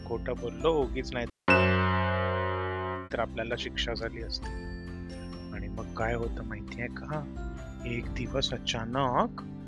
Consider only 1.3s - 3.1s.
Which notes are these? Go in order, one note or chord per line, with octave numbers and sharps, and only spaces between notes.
F#2 C5 F#6 E7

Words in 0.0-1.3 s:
खोटं बोललो उगीच नाही